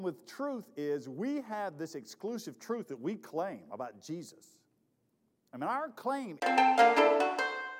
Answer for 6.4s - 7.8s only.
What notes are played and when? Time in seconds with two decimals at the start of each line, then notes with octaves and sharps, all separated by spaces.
6.42 F3 C4
6.58 C4 G5 A5
6.78 D3 A#3 F5
6.96 D4 E4 A4
7.20 F#4
7.39 C5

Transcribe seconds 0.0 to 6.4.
with truth is we have this exclusive truth that we claim about Jesus. I mean, our claim